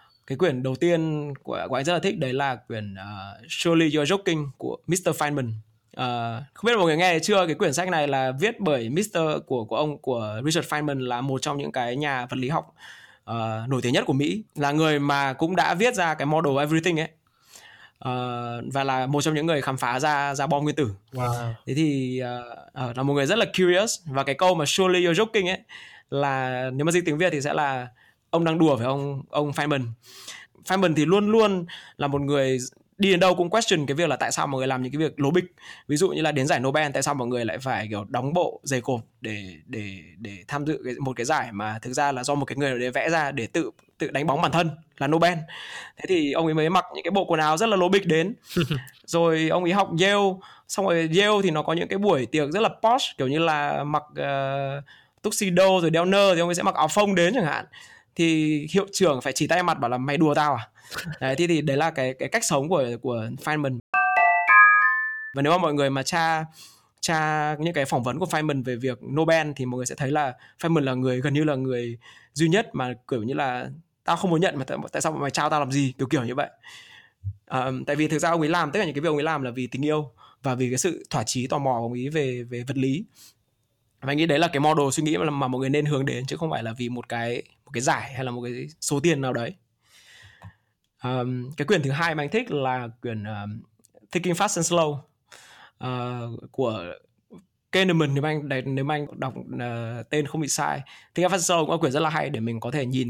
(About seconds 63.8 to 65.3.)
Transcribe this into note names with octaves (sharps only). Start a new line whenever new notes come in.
F#5 D6 G6 E7
F5 A5 B6 E7
C6 D#6 G#6 A6 C#7 D7
A6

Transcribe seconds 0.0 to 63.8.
Cái quyển đầu tiên của, của anh rất là thích đấy là quyển uh, Surely You're Joking của Mr. Feynman Uh, không biết mọi người nghe chưa cái quyển sách này là viết bởi Mr của của ông của Richard Feynman là một trong những cái nhà vật lý học uh, nổi tiếng nhất của Mỹ là người mà cũng đã viết ra cái model everything ấy uh, và là một trong những người khám phá ra ra bom nguyên tử. Wow. Thế thì uh, uh, là một người rất là curious và cái câu mà surely you're joking ấy là nếu mà dịch tiếng Việt thì sẽ là ông đang đùa với ông ông Feynman. Feynman thì luôn luôn là một người đi đến đâu cũng question cái việc là tại sao mọi người làm những cái việc lố bịch. Ví dụ như là đến giải Nobel tại sao mọi người lại phải kiểu đóng bộ giày cộp để để để tham dự cái, một cái giải mà thực ra là do một cái người để vẽ ra để tự tự đánh bóng bản thân là Nobel. Thế thì ông ấy mới mặc những cái bộ quần áo rất là lố bịch đến. Rồi ông ấy học Yale xong rồi Yale thì nó có những cái buổi tiệc rất là posh kiểu như là mặc uh, tuxedo rồi đeo nơ thì ông ấy sẽ mặc áo phông đến chẳng hạn thì hiệu trưởng phải chỉ tay mặt bảo là mày đùa tao à? Đấy thì, thì đấy là cái cái cách sống của của Feynman.